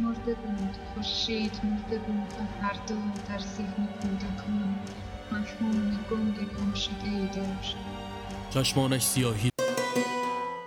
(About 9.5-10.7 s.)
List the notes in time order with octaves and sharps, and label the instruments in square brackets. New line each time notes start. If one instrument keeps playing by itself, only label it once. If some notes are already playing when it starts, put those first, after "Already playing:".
[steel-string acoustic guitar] C5
B3
B4
B3 B4
F2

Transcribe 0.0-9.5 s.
مرده بود خورشید مرده بود و هر دو در ذهن کودکان مفهوم گنگ گم شده ای داشت. چشمانش سیاهی